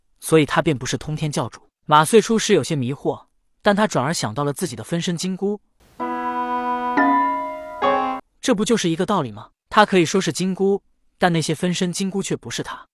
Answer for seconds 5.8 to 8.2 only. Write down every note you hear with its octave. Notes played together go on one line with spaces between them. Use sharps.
B3 E4
C#4 D#5 F5 B5 A6
C4 G#4 C#5